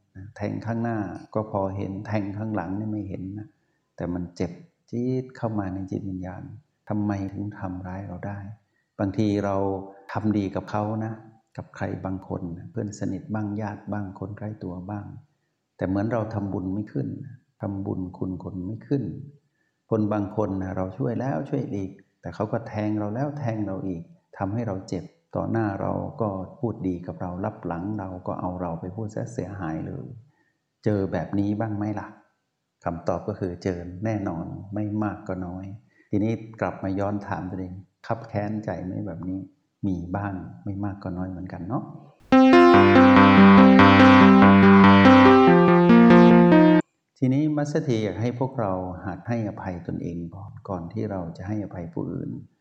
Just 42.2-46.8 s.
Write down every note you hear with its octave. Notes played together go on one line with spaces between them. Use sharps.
C4
F4
G2
C4
G2
G3
C4
G2
C4
G3
G2
G3
G2
C4
G4
F3
F3
A#3
F3
F3
D#4